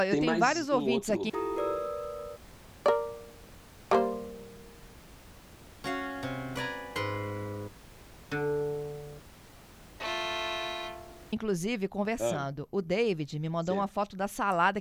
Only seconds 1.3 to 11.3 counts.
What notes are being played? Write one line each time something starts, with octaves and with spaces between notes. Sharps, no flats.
E4 F4 G4 A4 A#5 D#6
A#4 B4 D5 D#6 E6
A#4 D5
G3 A#3 C5
C#4 F#4 F5
C3
B4 D5 G#5 A#5
G#2 B4 C6
D3
A3 F4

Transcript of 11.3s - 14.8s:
inclusive, conversando. Ah. O David me mandou certo. uma foto da salada